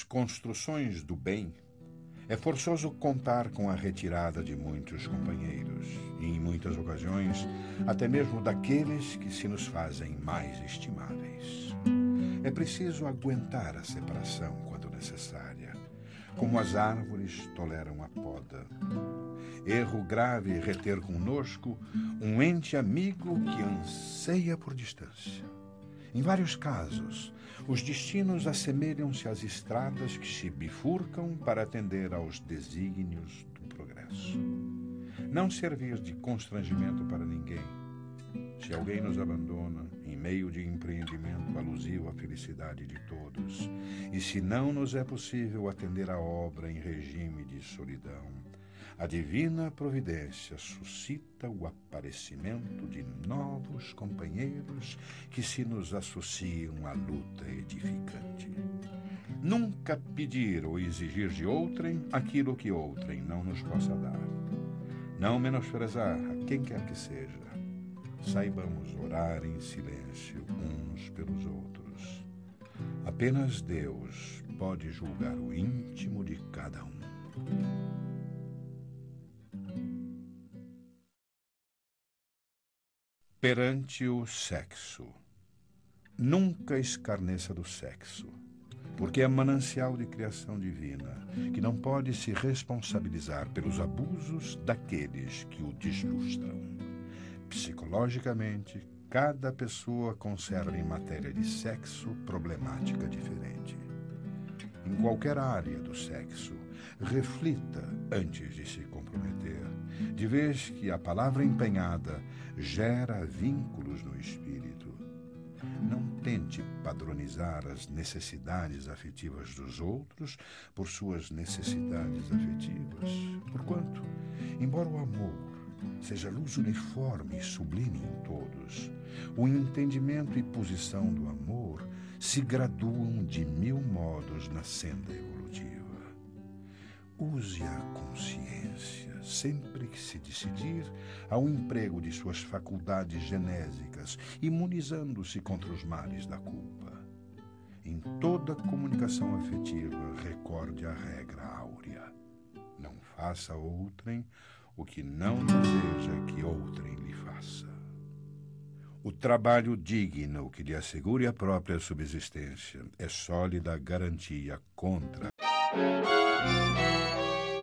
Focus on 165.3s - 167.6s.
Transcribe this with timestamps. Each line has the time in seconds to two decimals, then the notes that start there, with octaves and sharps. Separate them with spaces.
165.40 D#5 G5 A#5
165.74 C#3 F#3 A3 C#4
166.04 E4 G#4 C#5 F5 F#5 C#6
166.42 B1 C4 F4 D6 A6
166.73 E3 F#4 E5 C#7
167.13 G4 C#5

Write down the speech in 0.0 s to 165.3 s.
construções do bem, é forçoso contar com a retirada de muitos companheiros, e em muitas ocasiões, até mesmo daqueles que se nos fazem mais estimáveis. É preciso aguentar a separação quando necessária, como as árvores toleram a poda. Erro grave reter conosco um ente amigo que anseia por distância. Em vários casos, os destinos assemelham-se às estradas que se bifurcam para atender aos desígnios do progresso. Não servir de constrangimento para ninguém. Se alguém nos abandona em meio de empreendimento alusivo à felicidade de todos, e se não nos é possível atender a obra em regime de solidão, a divina providência suscita o aparecimento de novos companheiros que se nos associam à luta edificante. Nunca pedir ou exigir de outrem aquilo que outrem não nos possa dar. Não menosprezar a quem quer que seja. Saibamos orar em silêncio uns pelos outros. Apenas Deus pode julgar o íntimo de cada um. perante o sexo. Nunca escarneça do sexo, porque é manancial de criação divina, que não pode se responsabilizar pelos abusos daqueles que o deslustram. Psicologicamente, cada pessoa conserva em matéria de sexo problemática diferente. Em qualquer área do sexo, reflita antes de se comprometer, de vez que a palavra empenhada gera vínculos no espírito. Não tente padronizar as necessidades afetivas dos outros por suas necessidades afetivas, porquanto, embora o amor seja luz uniforme e sublime em todos, o entendimento e posição do amor se graduam de mil modos na senda evolutiva. Use a consciência sempre que se decidir ao emprego de suas faculdades genésicas, imunizando-se contra os males da culpa. Em toda comunicação afetiva, recorde a regra áurea. Não faça outrem o que não deseja que outrem lhe faça. O trabalho digno que lhe assegure a própria subsistência é sólida garantia contra